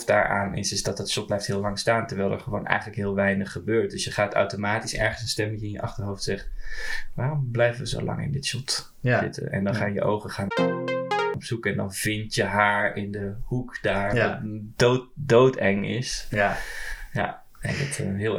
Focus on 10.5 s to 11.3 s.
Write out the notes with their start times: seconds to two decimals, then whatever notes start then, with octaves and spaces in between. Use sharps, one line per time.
10.51 A#4
10.57 C3 F3 C4 C5
10.88 C5
11.11 G#4
11.19 A#4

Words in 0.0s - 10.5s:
daaraan is, is dat dat shot blijft heel lang staan, terwijl er gewoon eigenlijk heel weinig gebeurt. Dus je gaat automatisch ergens een stemmetje in je achterhoofd zeggen, waarom blijven we zo lang in dit shot Ja. zitten? En dan Ja. gaan je ogen gaan